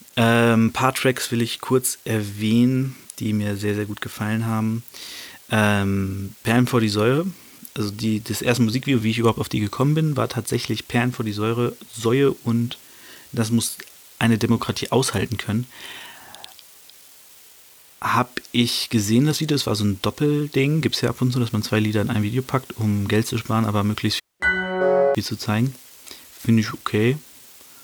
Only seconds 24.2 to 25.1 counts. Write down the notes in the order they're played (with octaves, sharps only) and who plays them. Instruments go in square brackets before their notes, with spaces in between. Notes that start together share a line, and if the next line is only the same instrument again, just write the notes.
[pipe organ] F#3 [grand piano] F#6 B6
[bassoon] C#3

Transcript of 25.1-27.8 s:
viel zu zeigen. Finde ich okay.